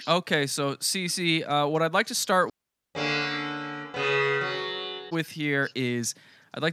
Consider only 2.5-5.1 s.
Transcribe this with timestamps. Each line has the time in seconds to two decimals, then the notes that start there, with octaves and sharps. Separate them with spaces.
2.95 D3 A#3 C#4
3.94 C#3 B3
4.41 F#3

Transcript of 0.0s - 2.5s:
okay, so CC, uh, what I'd like to start